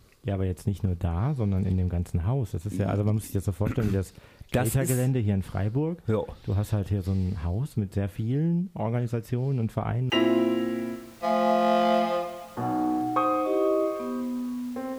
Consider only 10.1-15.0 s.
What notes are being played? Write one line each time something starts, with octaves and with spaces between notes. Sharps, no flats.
A#2 C4 E4 A#6 B6 F7
F3 A3 E5 G#5
B1 B2 D#4 F#5
C5 C#6 D#6
E4 G4 D#5
B3
C4